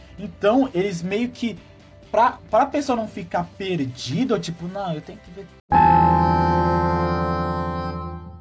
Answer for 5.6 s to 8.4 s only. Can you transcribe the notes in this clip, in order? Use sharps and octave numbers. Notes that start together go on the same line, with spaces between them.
E2 G2 D3 F3 C4 G#5 A5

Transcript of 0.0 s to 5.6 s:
Então, eles meio que pra, pra pessoa não ficar perdida, tipo, não, eu tenho que ver